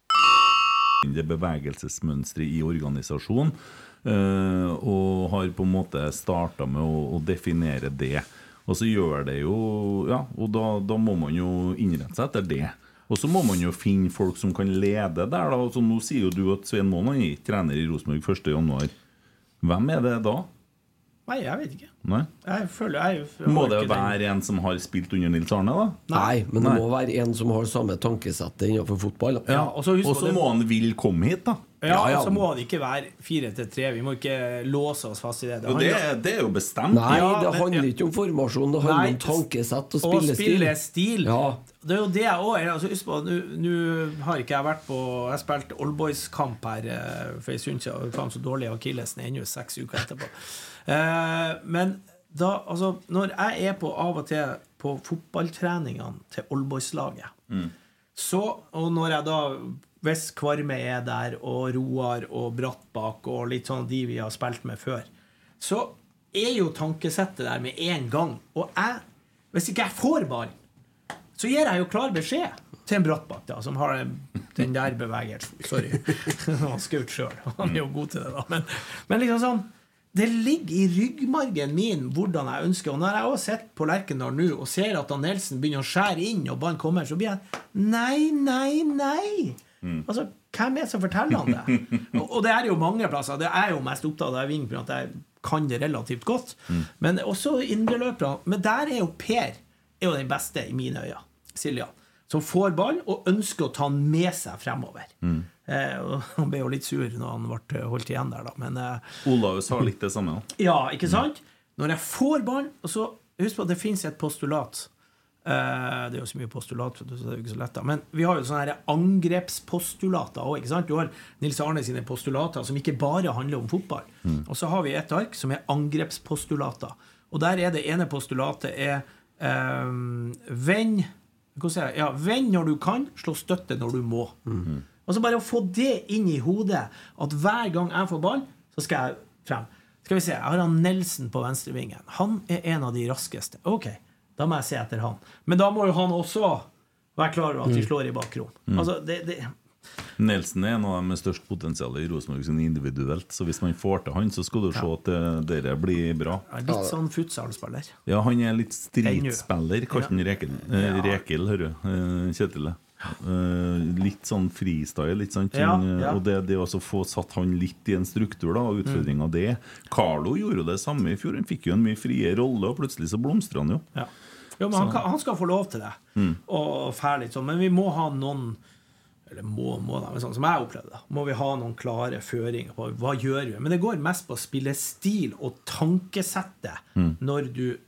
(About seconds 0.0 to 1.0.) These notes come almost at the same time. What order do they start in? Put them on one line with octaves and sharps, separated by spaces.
E6 D6 F7 C#6